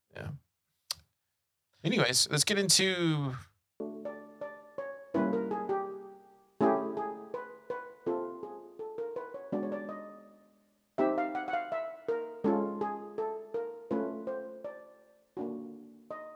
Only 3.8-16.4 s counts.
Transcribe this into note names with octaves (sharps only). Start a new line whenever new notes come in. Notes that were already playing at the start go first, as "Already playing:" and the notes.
Already playing: A3 D4 F#4
D5
D5
C#5
G3 A#3 C#4 E4 B4
A#4
G#4
G4
A3 C#4 E4 G4 G#4
G#4
B4
B4
C4 F4 A4
G#4
A4
A#4
B4
C#5
G#3 B3 D4 F#4 D5
C#5
D5
D#5
C4 D#4 G4 E5
F5
F#5
F#5
F5
E5
A#4
G#3 C#4 F4 A4
G#4
A4
A#4
A3 C#4 F4 B4
C5
D5
A#3 D4 F#4
D#5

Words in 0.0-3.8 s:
Yeah. Anyways, let's get into